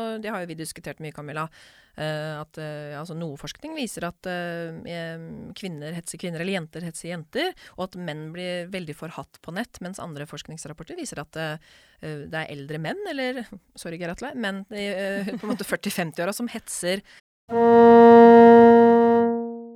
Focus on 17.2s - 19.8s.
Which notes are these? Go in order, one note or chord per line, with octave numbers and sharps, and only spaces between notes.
A#3